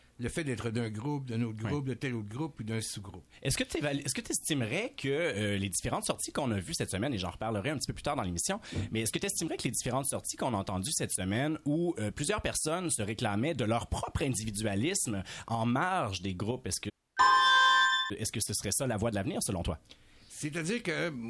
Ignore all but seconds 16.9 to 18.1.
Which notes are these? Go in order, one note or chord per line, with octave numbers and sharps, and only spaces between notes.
G#5 B5 C6 G6 A6